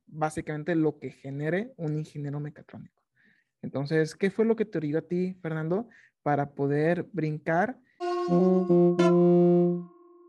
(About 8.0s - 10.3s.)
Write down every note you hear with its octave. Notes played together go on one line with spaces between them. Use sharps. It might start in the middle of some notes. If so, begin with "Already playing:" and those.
Already playing: F4
F3
F#3
F3
F3 E4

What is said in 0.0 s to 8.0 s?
Básicamente lo que genere un ingeniero mecatrónico. Entonces, ¿qué fue lo que te orilló a ti, Fernando, para poder brincar